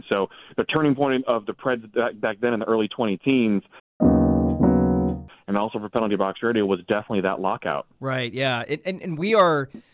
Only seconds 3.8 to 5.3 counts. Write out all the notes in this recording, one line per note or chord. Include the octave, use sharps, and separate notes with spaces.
D#2 C#3 F#3 B3 D#5
D#2 C#3 F#3 B3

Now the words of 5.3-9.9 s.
and also for Penalty Box Radio was definitely that lockout. Right, yeah. And, and, and we are.